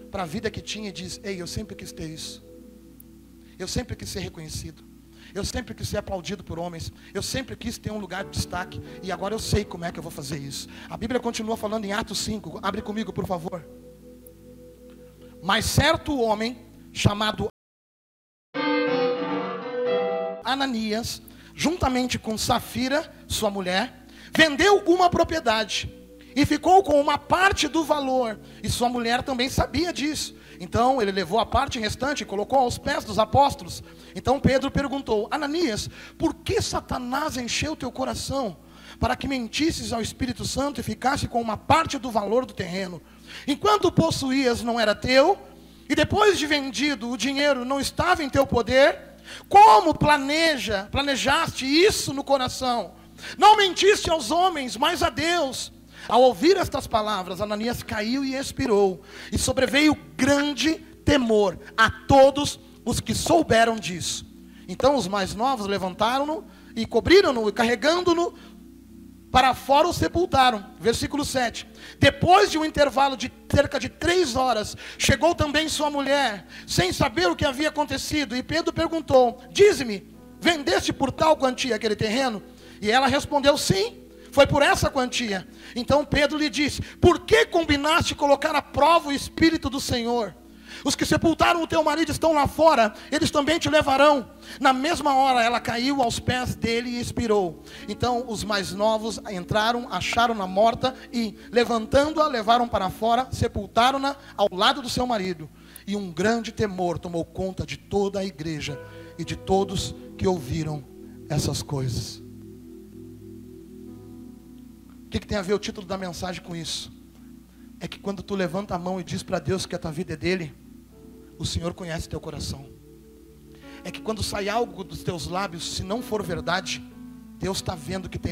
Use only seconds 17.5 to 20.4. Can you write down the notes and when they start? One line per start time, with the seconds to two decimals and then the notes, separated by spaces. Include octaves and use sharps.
18.54 B3 D4 C5
18.87 F3 B3 C4
19.15 E3 F#3 D4
19.28 F#3 A#3
19.62 B3
19.85 F#3 G3 E5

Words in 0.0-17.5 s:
para a vida que tinha e diz: Ei, eu sempre quis ter isso. Eu sempre quis ser reconhecido. Eu sempre quis ser aplaudido por homens. Eu sempre quis ter um lugar de destaque. E agora eu sei como é que eu vou fazer isso. A Bíblia continua falando em Atos 5. Abre comigo, por favor. Mas certo homem, chamado